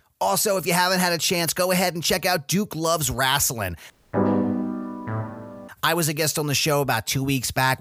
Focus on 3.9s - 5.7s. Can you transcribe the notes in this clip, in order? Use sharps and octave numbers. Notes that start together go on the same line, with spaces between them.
G#2 G3 B3 D#4 F#4
A2